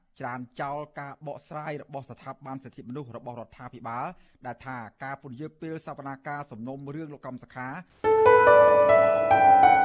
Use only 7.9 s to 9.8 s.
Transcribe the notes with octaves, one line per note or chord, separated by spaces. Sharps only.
A4
B4
D5
D5
E5
G5
F#5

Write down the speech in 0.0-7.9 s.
ច្រានចោលការបកស្រាយរបស់ស្ថាប័នសិទ្ធិមនុស្សរបស់រដ្ឋាភិបាលដែលថាការពន្យាពេលសវនាការសំណុំរឿងលោកកំសខា